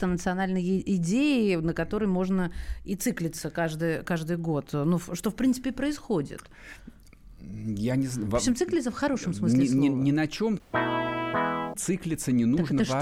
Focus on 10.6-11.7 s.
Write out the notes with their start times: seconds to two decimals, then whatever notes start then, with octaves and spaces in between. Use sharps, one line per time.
10.74 B2 A3 D#4 E4
11.33 E3 G#3 B3 E4